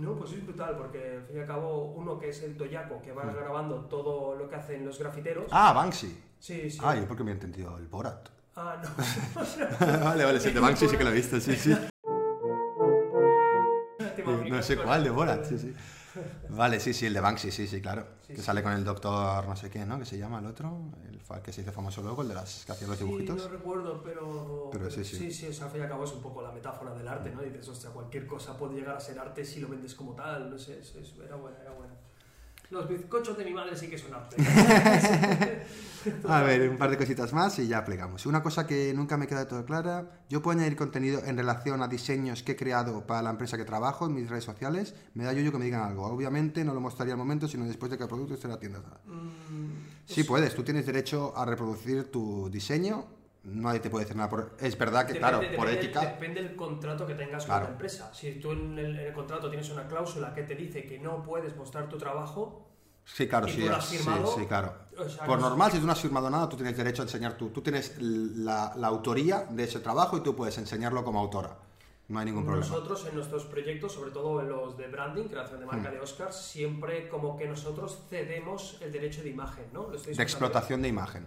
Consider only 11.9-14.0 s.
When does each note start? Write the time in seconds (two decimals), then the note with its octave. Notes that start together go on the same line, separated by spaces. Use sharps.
12.06 C3 D#3 F#3 A4
12.41 A#2 F3 A#4
12.77 C#3 E3 A4
13.12 C#3 F3 A#4
13.49 A#2 F#3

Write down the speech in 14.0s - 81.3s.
Te No sé cuál, de Borat, sí, sí. Vale, sí, sí, el de Banksy, sí, sí, claro. Sí, que sí. sale con el doctor, no sé qué, ¿no? Que se llama el otro, el que se hizo famoso luego, el de las que hacía los Sí, dibujitos. no recuerdo, pero... Pero sí, sí. Sí, sí, o sea, al fin y al cabo es un poco la metáfora del arte, ¿no? Y dices, hostia, cualquier cosa puede llegar a ser arte si lo vendes como tal, no sé, eso, eso era buena, era buena. Los bizcochos de mi madre sí que son arte. A ver, un par de cositas más y ya plegamos. Una cosa que nunca me queda de todo clara, yo puedo añadir contenido en relación a diseños que he creado para la empresa que trabajo en mis redes sociales. Me da yo que me digan algo. Obviamente no lo mostraría al momento, sino después de que el producto esté en la tienda. Mm, Sí puedes, tú tienes derecho a reproducir tu diseño. Nadie te puede decir nada por... Es verdad que, Depende- claro, depende, por ética... Depende del contrato que tengas Claro. con la empresa. Si tú en el, en el contrato tienes una cláusula que te dice que no puedes mostrar tu trabajo, Sí, claro, ¿Y sí, tú lo has sí, firmado? sí, claro. O sea, Por no- normal, si tú no has firmado nada, tú tienes derecho a enseñar tú. Tú tienes la, la autoría de ese trabajo y tú puedes enseñarlo como autora. No hay ningún problema. Nosotros en nuestros proyectos, sobre todo en los de branding, creación de Hmm. marca de Oscar, siempre como que nosotros cedemos el derecho de imagen, ¿no? Lo De explotación de imagen.